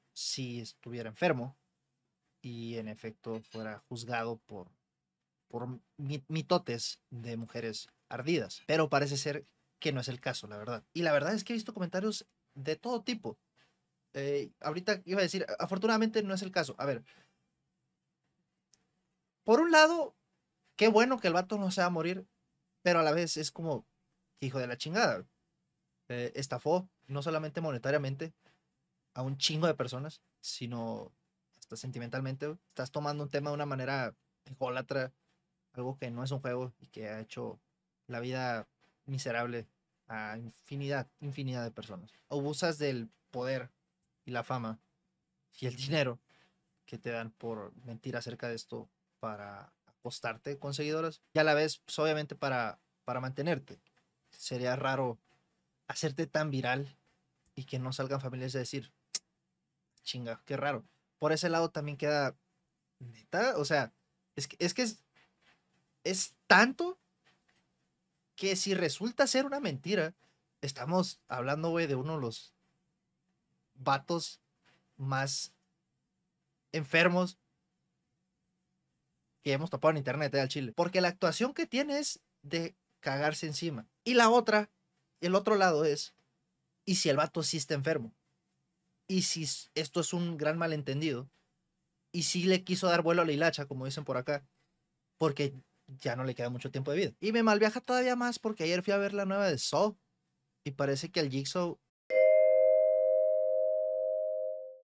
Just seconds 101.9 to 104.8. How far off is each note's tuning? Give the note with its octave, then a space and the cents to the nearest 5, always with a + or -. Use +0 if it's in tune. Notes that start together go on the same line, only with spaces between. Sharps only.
C5 +0 D#5 +0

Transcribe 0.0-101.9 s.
sí estuviera enfermo y en efecto fuera juzgado por por mitotes de mujeres ardidas. Pero parece ser que no es el caso, la verdad. Y la verdad es que he visto comentarios de todo tipo. Eh, ahorita iba a decir, afortunadamente no es el caso. A ver, por un lado, qué bueno que el vato no se va a morir, pero a la vez es como, hijo de la chingada. Eh, estafó no solamente monetariamente a un chingo de personas, sino hasta sentimentalmente. Estás tomando un tema de una manera ególatra, algo que no es un juego y que ha hecho la vida miserable a infinidad, infinidad de personas. Abusas del poder y la fama y el dinero que te dan por mentir acerca de esto para apostarte con seguidores y a la vez, pues, obviamente, para, para mantenerte. Sería raro hacerte tan viral y que no salgan familias a decir, chinga, qué raro. Por ese lado también queda, neta, o sea, es que es, que es, es tanto que si resulta ser una mentira, estamos hablando, güey, de uno de los vatos más enfermos que hemos topado en internet eh, al chile. Porque la actuación que tiene es de cagarse encima. Y la otra, el otro lado es, ¿y si el vato sí está enfermo? ¿Y si esto es un gran malentendido? ¿Y si le quiso dar vuelo a la hilacha, como dicen por acá? Porque ya no le queda mucho tiempo de vida. Y me malviaja todavía más porque ayer fui a ver la nueva de Saw. Y parece que al Jigsaw